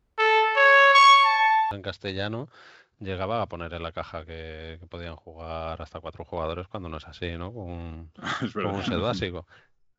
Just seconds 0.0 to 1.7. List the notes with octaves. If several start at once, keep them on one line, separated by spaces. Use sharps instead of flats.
A4
C#5
C#6
A5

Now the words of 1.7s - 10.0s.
en castellano, llegaba a poner en la caja que, que podían jugar hasta cuatro jugadores cuando no es así, ¿no? Con, con un set básico.